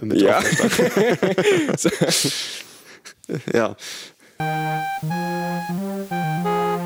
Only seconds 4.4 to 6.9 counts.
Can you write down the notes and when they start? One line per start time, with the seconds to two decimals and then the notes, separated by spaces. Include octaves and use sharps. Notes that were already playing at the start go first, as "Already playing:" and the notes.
Already playing: D#3 G5
5.02 D#3
5.10 F3 G#5
5.69 F3
5.78 G3
6.11 F3 G5
6.24 D#3
6.38 F3
6.45 G#4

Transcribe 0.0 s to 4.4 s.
Mit Ja. ja.